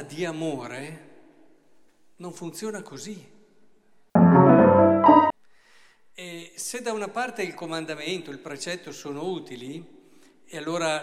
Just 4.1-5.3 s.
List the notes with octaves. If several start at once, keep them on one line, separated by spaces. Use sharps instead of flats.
F2
C#3 F#3
B3 E4
G2 C5
E4
D#4 A#5 B5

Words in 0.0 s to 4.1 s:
di amore, non funziona così.